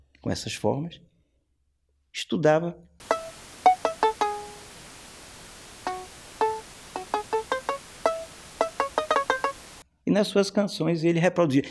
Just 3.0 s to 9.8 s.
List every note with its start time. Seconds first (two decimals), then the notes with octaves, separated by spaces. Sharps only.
3.11 E5
3.66 F#5
3.85 E5
4.03 A4
4.21 G#4
5.87 F#4
6.41 A4
6.96 F#4
7.14 G#4
7.33 A4
7.52 C5
7.69 C#5
8.06 E5
8.61 E5
8.80 C#5
8.98 D#5
9.11 D#5
9.16 C#5
9.30 C5
9.44 C#5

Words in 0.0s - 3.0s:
com essas formas, estudava